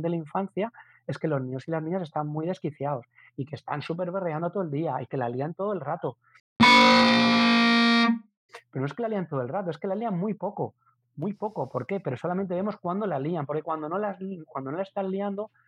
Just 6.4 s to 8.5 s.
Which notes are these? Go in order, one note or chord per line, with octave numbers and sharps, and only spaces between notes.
A#3 B5